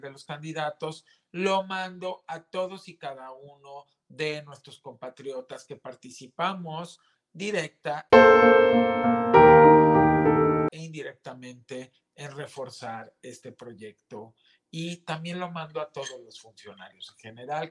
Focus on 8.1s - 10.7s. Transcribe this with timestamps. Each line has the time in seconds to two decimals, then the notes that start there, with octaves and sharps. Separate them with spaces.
8.13 A#3 A4 C5
8.42 A#3
8.73 A#3
9.04 A#3
9.34 D#2 G4 A#4
9.64 D#4
9.95 D#2 G4
10.25 D#4 A4